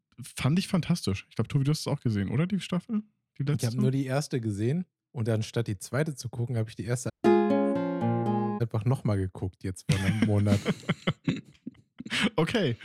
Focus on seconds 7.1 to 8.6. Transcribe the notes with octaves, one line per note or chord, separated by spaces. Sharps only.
G#3 F4 G#4
C#4
F3
A#2
G#3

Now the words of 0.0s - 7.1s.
Fand ich fantastisch. Ich glaube, Tobi, du hast es auch gesehen, oder? Die Staffel? Die Ich letzte? habe nur die erste gesehen und anstatt die zweite zu gucken, habe ich die erste